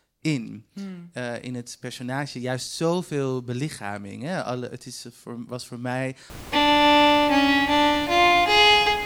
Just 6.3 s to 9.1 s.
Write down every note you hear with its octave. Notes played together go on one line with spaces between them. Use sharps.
D4
C#4
D4
F4
G#4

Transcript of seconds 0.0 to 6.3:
in eh, in het personage juist zoveel belichaming. Hè? Alle, het is voor, was voor mij